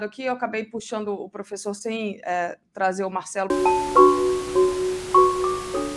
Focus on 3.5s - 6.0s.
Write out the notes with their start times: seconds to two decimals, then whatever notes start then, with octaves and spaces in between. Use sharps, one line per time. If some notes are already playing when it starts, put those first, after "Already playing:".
Already playing: D4 F#4 C#5
3.66 A5
3.96 D4 F#4 B4 C#6
4.55 F#4 C#5
5.14 F#4 B4 C#6
5.44 D6
5.74 D4 A4 C#5